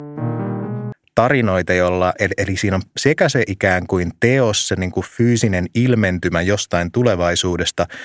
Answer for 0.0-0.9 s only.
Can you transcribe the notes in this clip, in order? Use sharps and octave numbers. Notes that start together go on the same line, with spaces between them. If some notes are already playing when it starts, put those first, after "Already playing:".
Already playing: D3
A#2 D#3
G3
B2 G#3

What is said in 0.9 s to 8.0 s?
tarinoita, jolla, eli, eli siinä on sekä se ikään kuin teos, se niin kuin fyysinen ilmentymä jostain tulevaisuudesta,